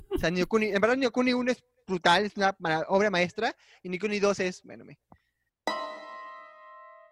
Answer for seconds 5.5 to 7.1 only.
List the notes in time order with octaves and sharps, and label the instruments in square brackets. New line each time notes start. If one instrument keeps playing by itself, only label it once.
[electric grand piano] D#5 E5 C6 [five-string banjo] B5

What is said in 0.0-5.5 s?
O sea, Nino Kuni, en verdad Nino Kuni 1 es brutal, es una obra maestra, y Nino Kuni 2 es, bueno, me...